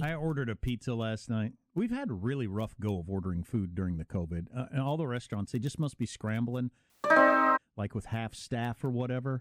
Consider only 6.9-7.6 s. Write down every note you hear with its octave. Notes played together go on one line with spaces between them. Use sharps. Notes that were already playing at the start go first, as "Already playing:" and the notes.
D5
D#4
C4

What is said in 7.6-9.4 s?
like with half staff or whatever.